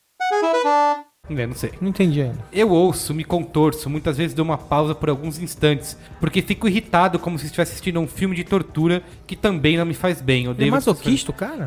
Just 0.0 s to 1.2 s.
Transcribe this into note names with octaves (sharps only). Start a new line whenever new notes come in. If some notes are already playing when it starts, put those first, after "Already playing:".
F#5
G#4
E4
B4
D4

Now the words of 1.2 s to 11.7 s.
É, não sei. Não entendi ainda. Eu ouço, me contorço, muitas vezes dou uma pausa por alguns instantes, porque fico irritado como se estivesse assistindo a um filme de tortura que também não me faz bem. Ele é Odeio masoquista, o cara?